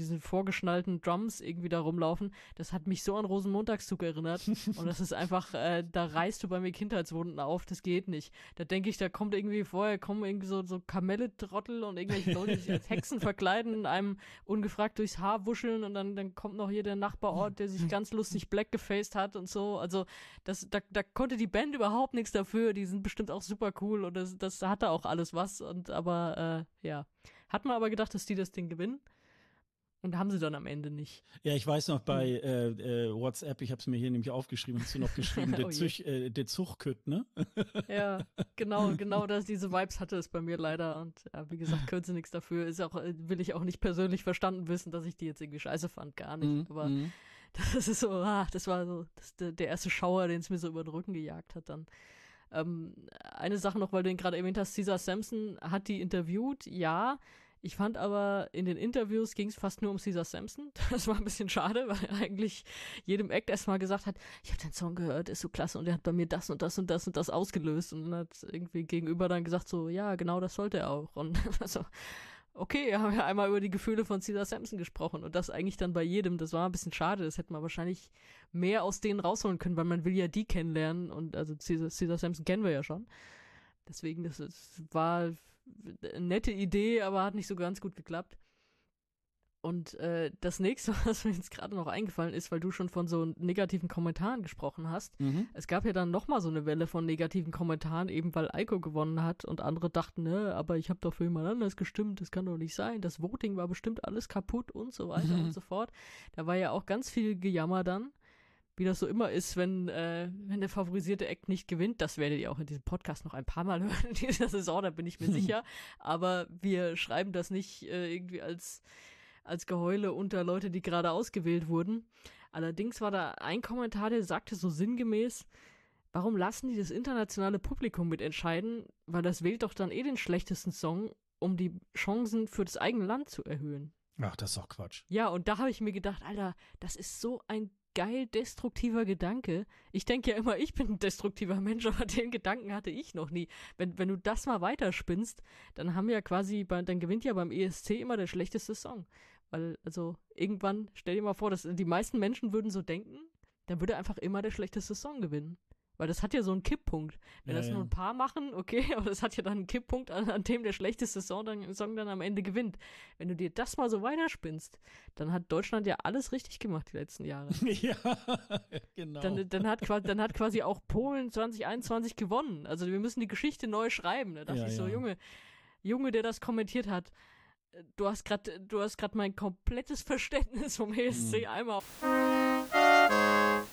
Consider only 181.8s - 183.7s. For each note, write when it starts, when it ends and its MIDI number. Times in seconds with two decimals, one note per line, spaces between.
182.04 182.60 60
182.04 182.60 63
182.73 183.08 62
182.73 183.08 66
182.73 183.08 75
182.73 183.08 77
183.08 183.58 44
183.08 183.58 56
183.08 183.58 68
183.08 183.58 72
183.08 183.58 73